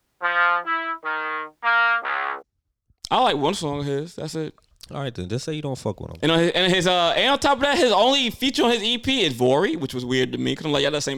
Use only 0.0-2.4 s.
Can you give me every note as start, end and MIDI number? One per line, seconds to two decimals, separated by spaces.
0.22 0.57 53
0.65 0.91 64
1.03 1.43 51
1.63 1.96 58
2.03 2.33 37